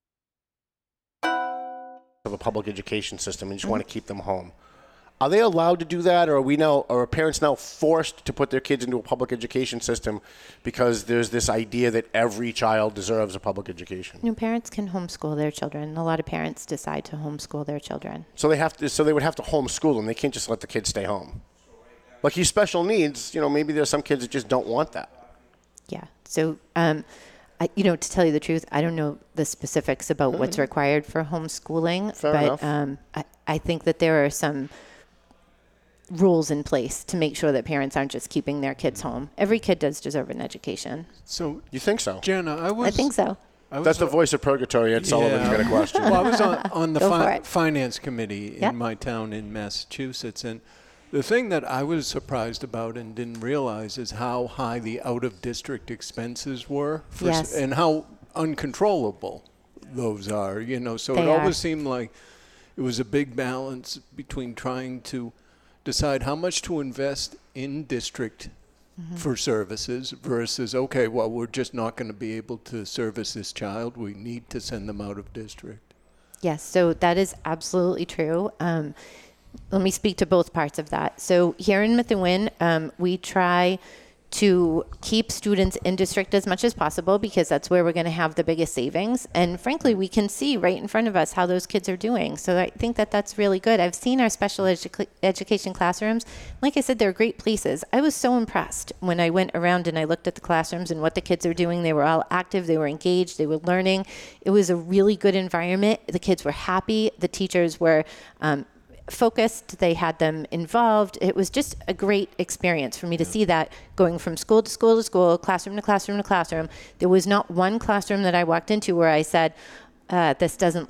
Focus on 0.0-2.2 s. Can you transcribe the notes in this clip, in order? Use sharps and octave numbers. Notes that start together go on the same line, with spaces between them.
C4 E4 F#5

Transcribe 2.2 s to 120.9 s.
of a public education system and just want to keep them home, are they allowed to do that, or are we now, or are parents now forced to put their kids into a public education system because there's this idea that every child deserves a public education? you know, parents can homeschool their children. A lot of parents decide to homeschool their children. So they have to, so they would have to homeschool them. They can't just let the kids stay home. Like he's special needs, you know, maybe there's some kids that just don't want that. Yeah. So, um, I, you know, to tell you the truth, I don't know the specifics about what's required for homeschooling, Fair but. Um, I, I think that there are some rules in place to make sure that parents aren't just keeping their kids home. Every kid does deserve an education. So, You think so? Jenna, I was. I think so. I was That's the voice of purgatory. Ed Sullivan's Yeah. got a question. Well, I was on, on the Go fi- it. finance committee in Yeah. my town in Massachusetts, and the thing that I was surprised about and didn't realize is how high the out-of-district expenses were, for s- Yes. and how uncontrollable those are. You know, so it are. always seemed like it was a big balance between trying to decide how much to invest in district Mm-hmm. for services versus okay well we're just not going to be able to service this child we need to send them out of district Yes, so that is absolutely true. Um, let me speak to both parts of that. So here in Methuen, um, we try to keep students in district as much as possible because that's where we're going to have the biggest savings. And frankly, we can see right in front of us how those kids are doing. So I think that that's really good. I've seen our special edu- education classrooms. Like I said, they're great places. I was so impressed when I went around and I looked at the classrooms and what the kids are doing. They were all active, they were engaged, they were learning. It was a really good environment. The kids were happy, the teachers were. Um, focused they had them involved. It was just a great experience for me to see that going from school to school to school classroom to classroom to classroom. There was not one classroom that i walked into where i said uh, this doesn't